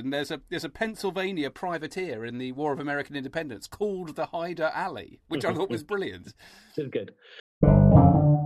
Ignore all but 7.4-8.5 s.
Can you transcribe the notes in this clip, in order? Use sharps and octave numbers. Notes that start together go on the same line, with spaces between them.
G1 D3
F2 C#3 A#3 C4
D3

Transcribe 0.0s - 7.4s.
and there's a there's a Pennsylvania privateer in the War of American Independence called the Hyder Ally, which I thought was brilliant. It's good.